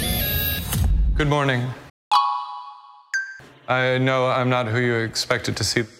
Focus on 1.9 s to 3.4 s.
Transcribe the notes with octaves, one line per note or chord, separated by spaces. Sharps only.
G#5 B5 C#6
G6